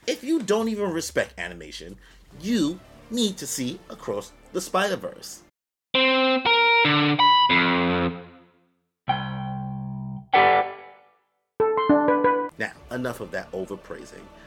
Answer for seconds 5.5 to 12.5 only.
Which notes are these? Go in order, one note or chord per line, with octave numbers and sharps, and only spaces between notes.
C4
A#4
D3
B5
F2
C2 G5
G4 A4 B4 D5 F#5 G5
A4
C6
D4
B4
B4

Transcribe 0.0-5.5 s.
If you don't even respect animation, you need to see Across the Spider Verse.